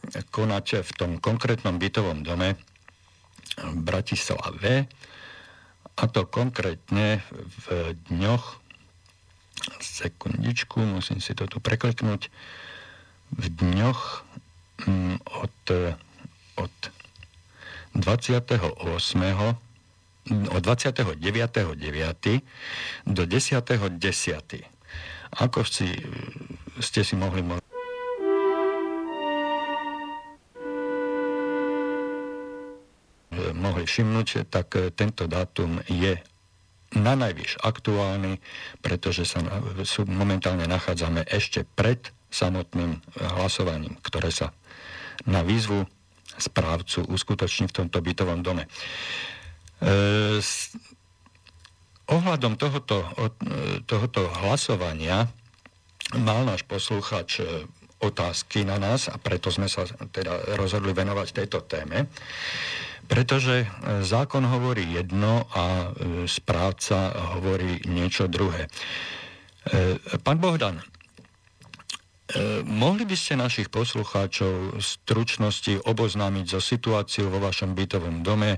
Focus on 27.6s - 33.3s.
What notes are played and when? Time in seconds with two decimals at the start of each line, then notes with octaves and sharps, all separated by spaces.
27.75 B4
28.21 E4 G4
29.09 D4 A#5
30.60 D4 B4